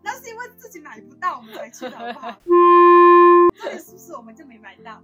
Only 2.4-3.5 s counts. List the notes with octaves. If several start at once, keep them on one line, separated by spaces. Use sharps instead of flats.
F4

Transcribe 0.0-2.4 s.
那是因为自己买不到，我们才去的，好不好？